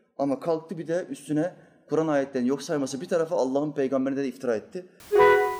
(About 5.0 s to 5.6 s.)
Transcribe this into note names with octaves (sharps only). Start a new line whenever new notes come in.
F#4 G#4 B4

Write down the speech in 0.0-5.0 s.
Ama kalktı bir de üstüne Kur'an ayetlerini yok sayması bir tarafa Allah'ın peygamberine de iftira etti.